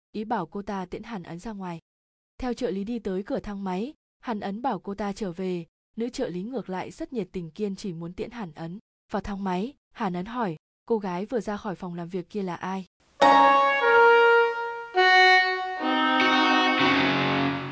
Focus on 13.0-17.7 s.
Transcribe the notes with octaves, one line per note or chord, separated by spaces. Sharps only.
C#4 C#5 A#5
A#4
F#4
C4 D#4
F#4
C#3 F#3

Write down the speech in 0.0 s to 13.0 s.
ý bảo cô ta tiễn hàn ấn ra ngoài. Theo trợ lý đi tới cửa thang máy, hàn ấn bảo cô ta trở về, nữ trợ lý ngược lại rất nhiệt tình kiên chỉ muốn tiễn hàn ấn vào thang máy. Hàn ấn hỏi cô gái vừa ra khỏi phòng làm việc kia là ai?